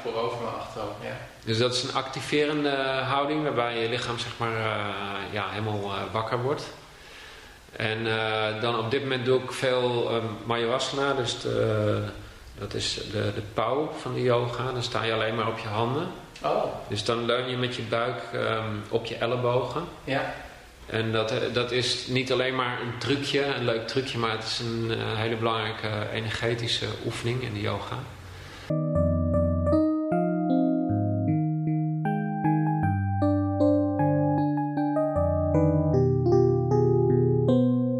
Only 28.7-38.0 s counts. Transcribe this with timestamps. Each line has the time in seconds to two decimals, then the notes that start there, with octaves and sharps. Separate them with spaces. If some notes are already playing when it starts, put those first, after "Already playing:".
Already playing: D#3 B3 D5 D#5
28.95 F2 D5
29.34 F2 D5
29.66 D5
29.72 D#4 D#5
30.11 F3 F5
30.50 C4
30.89 G#2
31.28 D#3
31.67 D#3
32.05 G#3 G5
32.44 D#3 G#5
32.67 G#5
32.83 G2 G5
33.22 D4 D5
33.60 D4 C5
33.99 D3 G#5
34.38 D4 G#5
34.57 G#5
34.77 D4 G5
34.96 D#5
35.16 F2 D5
35.54 D#3 B4
35.93 B2 G4
36.26 F4
36.32 B2 G4
36.71 B2 G#4
37.10 B2
37.48 B3 C5